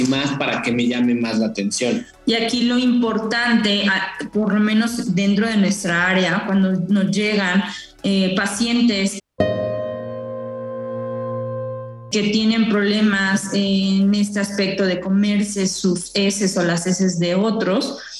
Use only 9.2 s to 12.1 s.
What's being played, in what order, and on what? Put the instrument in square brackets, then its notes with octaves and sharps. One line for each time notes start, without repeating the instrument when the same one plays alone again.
[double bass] A#2 [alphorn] C5 [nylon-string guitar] D#5